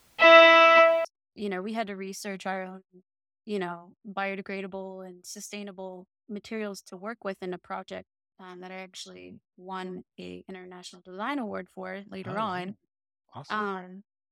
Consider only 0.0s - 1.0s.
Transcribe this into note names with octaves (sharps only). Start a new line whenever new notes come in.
E4 E5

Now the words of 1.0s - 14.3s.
you know, we had to research our own, you know, biodegradable and sustainable materials to work with in a project um, that I actually won a international design award for later Oh, on. awesome. Um,